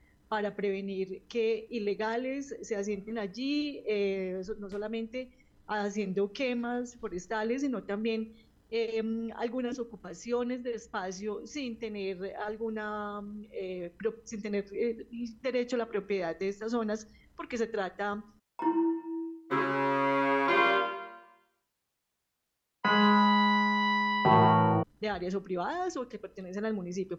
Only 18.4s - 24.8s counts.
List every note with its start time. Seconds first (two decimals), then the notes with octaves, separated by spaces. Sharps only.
18.59 E4 A#5
19.51 C#3 F#4 E6
20.48 G3 A#3 F4 G4 B5
22.85 G#3 B5
24.25 A2 E3 F#4 A#4